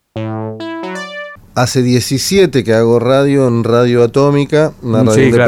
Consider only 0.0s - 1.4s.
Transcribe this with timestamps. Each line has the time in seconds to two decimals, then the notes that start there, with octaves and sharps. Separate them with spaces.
0.16 A2
0.60 E4
0.83 F#3
0.95 D5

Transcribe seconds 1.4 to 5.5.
Hace 17 que hago radio en Radio Atómica, una Mm, radio sí, claro.